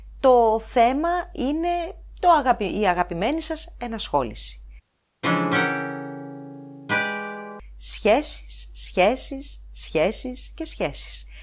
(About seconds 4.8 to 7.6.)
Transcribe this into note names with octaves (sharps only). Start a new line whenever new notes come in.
C#3 E3 F3 G#3 D4 A4
C#4 G4 A4 A#4 F#5
G#3 G4 B4 D5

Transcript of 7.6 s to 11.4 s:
Σχέσεις, σχέσεις, σχέσεις και σχέσεις.